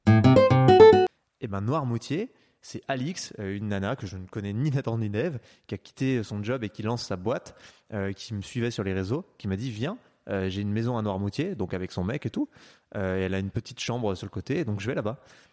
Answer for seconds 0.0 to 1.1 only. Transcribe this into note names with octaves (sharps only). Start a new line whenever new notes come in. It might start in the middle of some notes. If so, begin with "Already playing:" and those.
A2
C3
C5
C3
F#4
A4
F#4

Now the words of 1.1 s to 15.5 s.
Et ben Noirmoutier, c'est Alix, euh, une nana que je ne connais ni Nathan ni Neve, qui a quitté son job et qui lance sa boîte, euh, qui me suivait sur les réseaux, qui m'a dit viens, euh, j'ai une maison à Noirmoutier, donc avec son mec et tout. Euh, et elle a une petite chambre sur le côté, donc je vais là-bas,